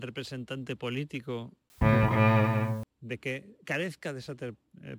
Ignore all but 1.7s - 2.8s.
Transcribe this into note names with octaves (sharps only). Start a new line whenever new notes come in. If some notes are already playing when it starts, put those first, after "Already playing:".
A2 D3
B2
B2
A2